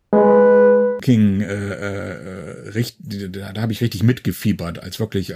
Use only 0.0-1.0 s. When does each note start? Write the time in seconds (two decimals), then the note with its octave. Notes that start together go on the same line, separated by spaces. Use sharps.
0.13 G#3 B4